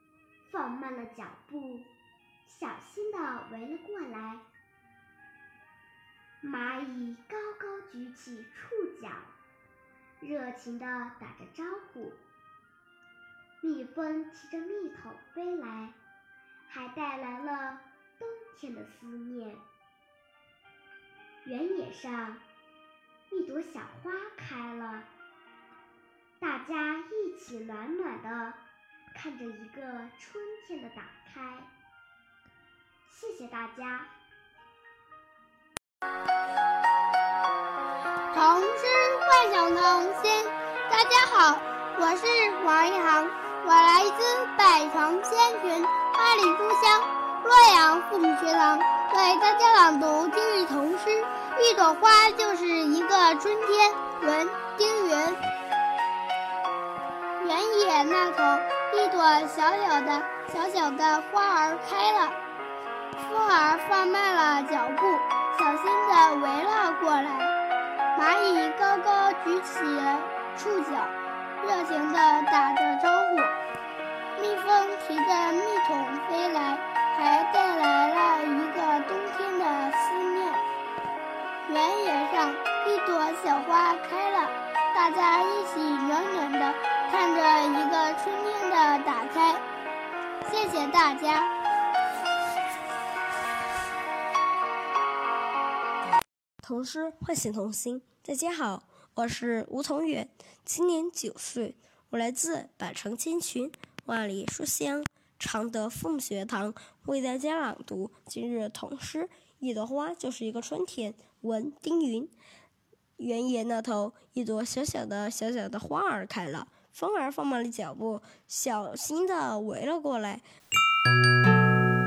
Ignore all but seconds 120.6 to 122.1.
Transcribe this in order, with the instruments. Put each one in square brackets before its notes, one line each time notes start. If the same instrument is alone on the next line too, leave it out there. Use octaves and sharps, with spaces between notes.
[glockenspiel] E6 D7 F7
[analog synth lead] B2 [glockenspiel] G#6
[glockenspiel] G#6
[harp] F#3 A4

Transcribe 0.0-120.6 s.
放慢了脚步，小心地围了过来。蚂蚁高高举起触角，热情地打着招呼。蜜蜂提着蜜桶飞来，还带来了冬天的思念。原野上，一朵小花开了，大家一起暖暖的看着一个春天的打开。谢谢大家。童诗幻想童心，大家好，我是王一航，我来自百城千群万里书香洛阳父母学堂，为大家朗读今日童诗。一朵花就是一个春天，文丁云。原野那头，一朵小小的、小小的花儿开了，风儿放慢了脚步。小心地围了过来，蚂蚁高高举起触角，热情地打着招呼。蜜蜂提着蜜桶飞来，还带来了一个冬天的思念。原野上，一朵小花开了，大家一起暖暖地看着一个春天的打开。谢谢大家。童诗唤醒童心。大家好，我是吴同远，今年九岁，我来自百城千群，万里书香。常德父母学堂为大家朗读今日童诗《一朵花就是一个春天》。文丁云。原野那头，一朵小小的、小小的花儿开了，风儿放慢了脚步，小心地围了过来。